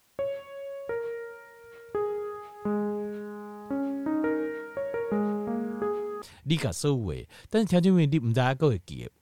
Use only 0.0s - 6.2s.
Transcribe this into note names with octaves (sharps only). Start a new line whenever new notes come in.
C#5
A#4
G#4
G#3
C#4
D#4
A#4
C#5
A#4
G#3
A#3
G#4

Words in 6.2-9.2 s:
你甲收尾，但是条件为你唔知阿各位记，